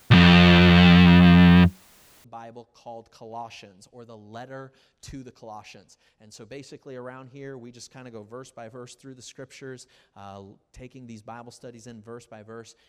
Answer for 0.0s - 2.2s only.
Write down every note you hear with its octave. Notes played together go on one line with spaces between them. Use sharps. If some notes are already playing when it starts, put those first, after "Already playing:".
B1 F2